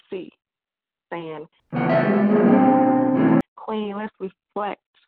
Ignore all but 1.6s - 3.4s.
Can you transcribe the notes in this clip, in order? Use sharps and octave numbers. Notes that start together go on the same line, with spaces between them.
E2 C#3 B3 F#5
A4 B4 E5
G#3 G4
F3 G3 A3 A#3 G#4 D#5
B2 D3 C4 G5
C3 E3 G#3 A3 C#4